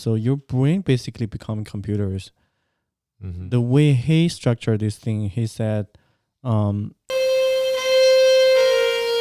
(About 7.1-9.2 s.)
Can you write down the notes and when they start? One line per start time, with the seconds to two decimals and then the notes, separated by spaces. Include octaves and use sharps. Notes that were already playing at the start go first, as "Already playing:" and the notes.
Already playing: C5
7.75 C5
8.55 A#4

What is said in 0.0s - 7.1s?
So your brain basically becoming computers. Mm-hmm. The way he structured this thing, he said, um,